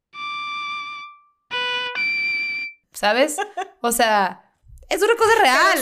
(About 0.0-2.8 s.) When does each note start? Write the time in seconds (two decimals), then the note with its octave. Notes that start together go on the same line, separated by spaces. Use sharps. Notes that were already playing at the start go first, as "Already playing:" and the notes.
0.17 D6
1.52 B4
1.97 D7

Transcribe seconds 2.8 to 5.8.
¿Sabes? O sea, es una cosa real.